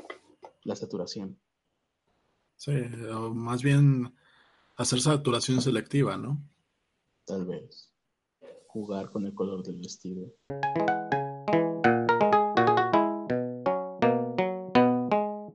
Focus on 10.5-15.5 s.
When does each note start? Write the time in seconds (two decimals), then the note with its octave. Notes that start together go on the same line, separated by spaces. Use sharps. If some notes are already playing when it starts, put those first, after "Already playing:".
Already playing: C#3
10.63 G#5
10.76 E3 G#3
10.88 F#5
11.12 C#3 G#5
11.48 G#3
11.53 E3
11.84 A#2 F#5
12.09 A#4
12.21 G#3
12.33 G#4
12.57 A#2 F#4
12.67 G#4
12.77 F#4
12.93 G#3 E4
13.30 B2
13.66 F#3 C#4
14.02 B2 A#3
14.38 F#3
14.75 B2 B3
15.12 G#3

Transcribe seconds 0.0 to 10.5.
la saturación. Sí, o más bien hacer saturación selectiva, ¿no? Tal vez. Jugar con el color del vestido.